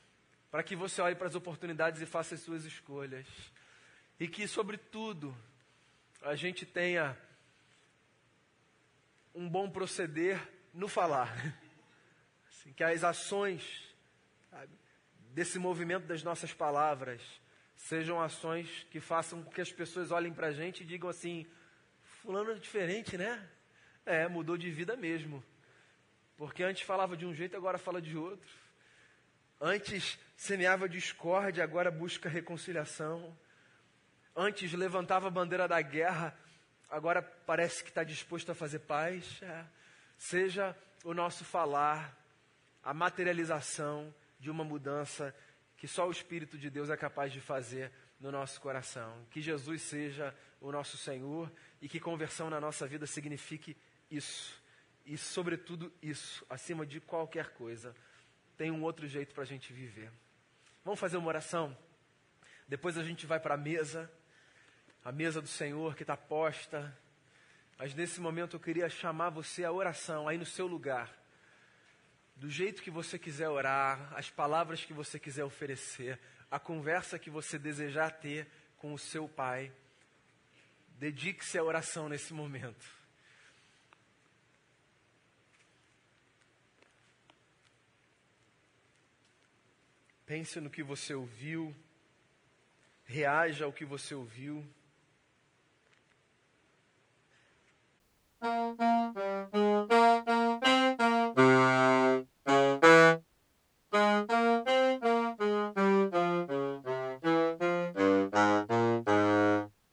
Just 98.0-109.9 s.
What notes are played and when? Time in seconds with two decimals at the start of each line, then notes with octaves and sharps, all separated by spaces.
98.42 A#3
98.80 A#3
99.16 G3
99.52 G#3
99.89 A#3
100.26 A#3
100.63 C4
100.99 A#3
101.36 C3
102.46 C#3
102.83 E3
103.92 G#3
104.29 A#3
104.66 C4
105.03 A#3
105.39 G#3
105.76 G3
106.13 F3
106.49 C#3
106.86 C3
107.23 E3
107.60 F3
107.96 G2
108.33 G#2
108.70 A#2
109.06 G#2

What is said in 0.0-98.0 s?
Para que você olhe para as oportunidades e faça as suas escolhas. E que, sobretudo, a gente tenha um bom proceder no falar. Assim, que as ações sabe, desse movimento das nossas palavras sejam ações que façam com que as pessoas olhem para a gente e digam assim: Fulano é diferente, né? É, mudou de vida mesmo. Porque antes falava de um jeito, agora fala de outro. Antes semeava discórdia, agora busca reconciliação. Antes levantava a bandeira da guerra, agora parece que está disposto a fazer paz. É. Seja o nosso falar a materialização de uma mudança que só o Espírito de Deus é capaz de fazer no nosso coração. Que Jesus seja o nosso Senhor e que conversão na nossa vida signifique isso. E, sobretudo, isso, acima de qualquer coisa. Tem um outro jeito para a gente viver. Vamos fazer uma oração? Depois a gente vai para a mesa, a mesa do Senhor que está posta. Mas nesse momento eu queria chamar você à oração, aí no seu lugar do jeito que você quiser orar, as palavras que você quiser oferecer, a conversa que você desejar ter com o seu Pai. Dedique-se à oração nesse momento. Pense no que você ouviu, reaja ao que você ouviu.